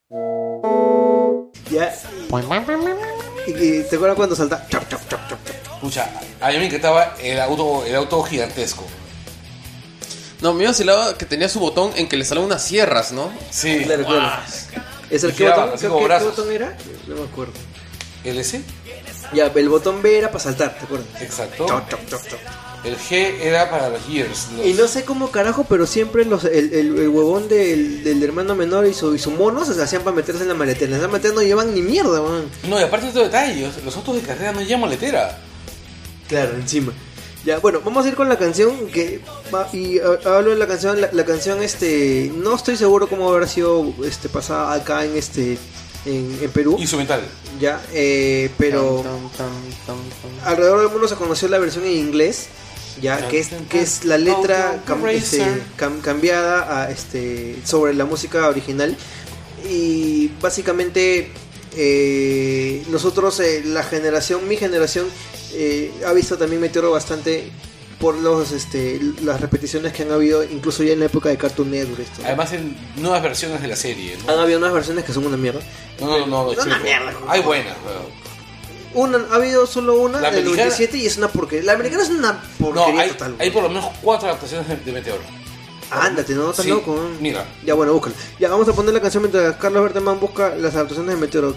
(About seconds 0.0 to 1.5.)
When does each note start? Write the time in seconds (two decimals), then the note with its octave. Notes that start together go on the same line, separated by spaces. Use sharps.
0.13 A#2 E5
0.64 A3 B3 G#4